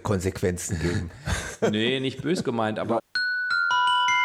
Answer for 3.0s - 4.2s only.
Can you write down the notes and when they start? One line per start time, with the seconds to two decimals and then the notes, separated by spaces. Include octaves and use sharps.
3.15 F#6
3.51 F6
3.71 B5
3.87 F#7
4.08 C7